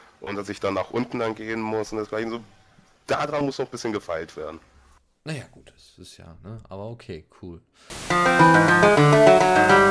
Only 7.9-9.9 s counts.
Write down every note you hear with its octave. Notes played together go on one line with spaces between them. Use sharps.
F3
C4
E3
G#2
F3
G#3
D3
A3
F#3
F#3
G#2
G3